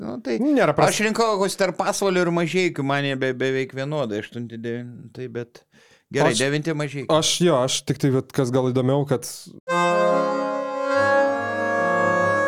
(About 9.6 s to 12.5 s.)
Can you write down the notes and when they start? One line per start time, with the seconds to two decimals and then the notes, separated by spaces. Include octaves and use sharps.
9.69 F3 C5
9.91 G#3
10.12 C#4
10.32 C#4
10.53 C#4
10.73 C#4
10.89 C5
10.94 G#2 C#5
11.15 A#3
11.37 G#2
11.57 A#3
11.77 F3
11.98 G#2
12.19 G#2